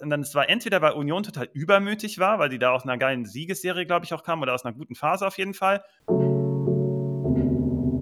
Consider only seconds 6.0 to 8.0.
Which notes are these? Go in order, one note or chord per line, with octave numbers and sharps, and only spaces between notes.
C#3 F#3 A3
C#3 F#3 A3
E1 D2 C3
C3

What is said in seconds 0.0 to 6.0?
Und dann, es war entweder, weil Union total übermütig war, weil die da aus einer geilen Siegesserie, glaube ich, auch kamen, oder aus einer guten Phase auf jeden Fall.